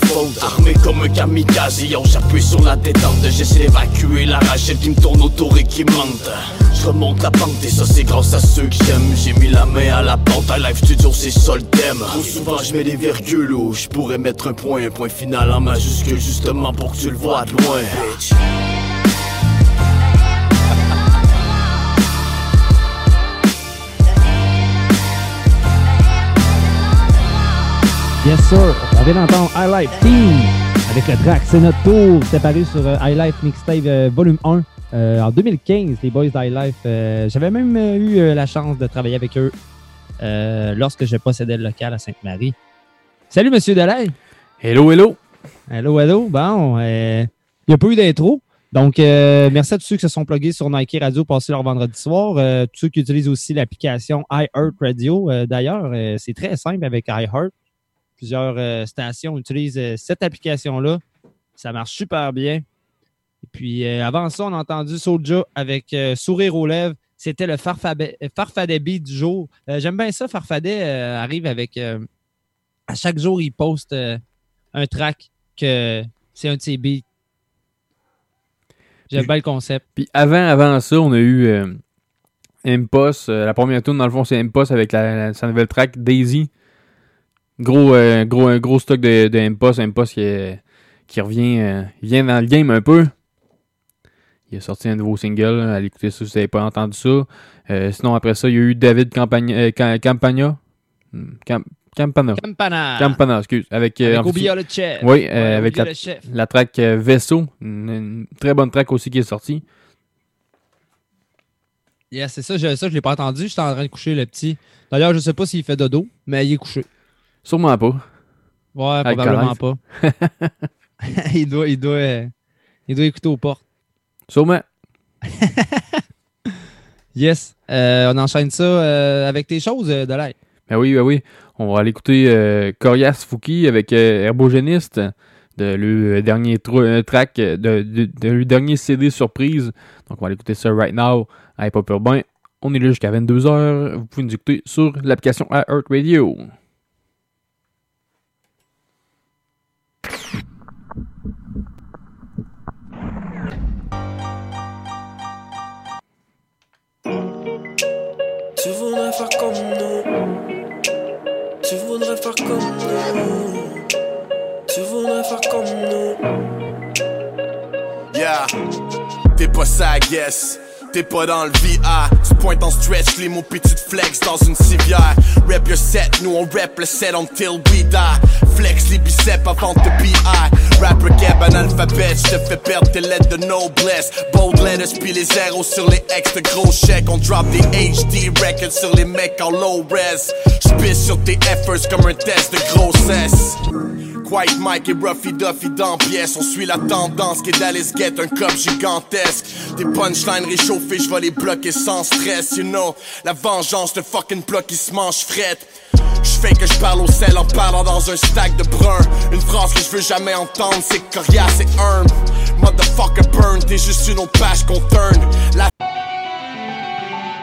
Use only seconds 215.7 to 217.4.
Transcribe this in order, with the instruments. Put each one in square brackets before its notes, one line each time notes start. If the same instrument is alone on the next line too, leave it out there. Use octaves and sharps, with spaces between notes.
[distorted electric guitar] F#4 [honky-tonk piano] F#5
[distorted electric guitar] G4
F#4
E4
C4
A3
[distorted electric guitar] F#4 [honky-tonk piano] G5
[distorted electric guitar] F#4
G3
[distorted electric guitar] F#3 [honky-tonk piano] A5